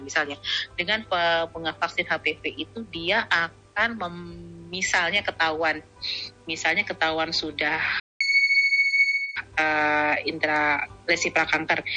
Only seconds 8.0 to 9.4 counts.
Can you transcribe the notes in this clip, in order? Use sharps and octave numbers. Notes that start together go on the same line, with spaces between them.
C#7